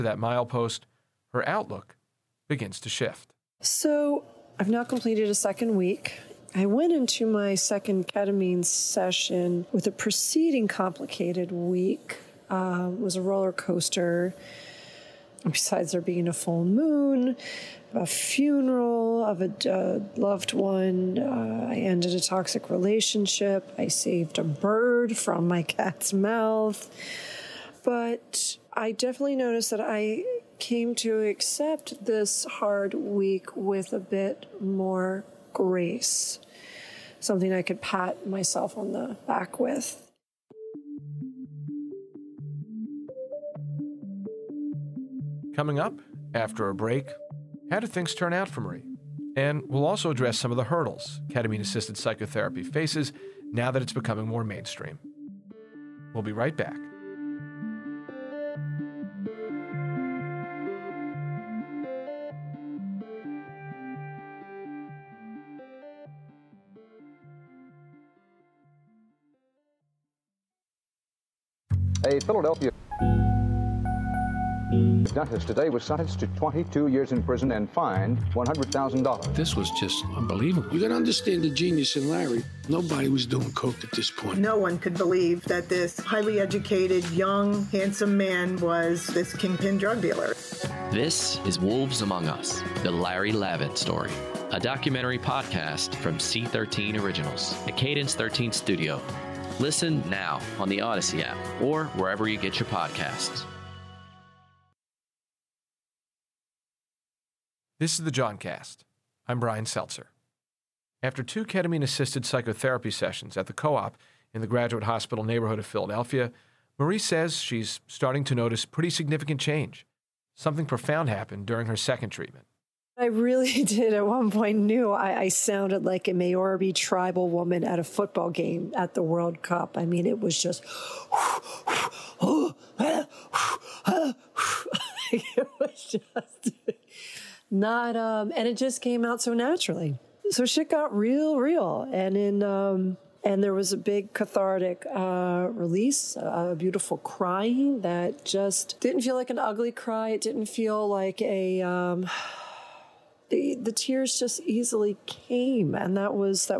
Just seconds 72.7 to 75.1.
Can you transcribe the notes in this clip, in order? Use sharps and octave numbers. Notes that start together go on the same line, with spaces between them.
G#5
A#1 G#2 F3 G#3 B3 F#5
F#5
F#5
G#2 F#3 A#3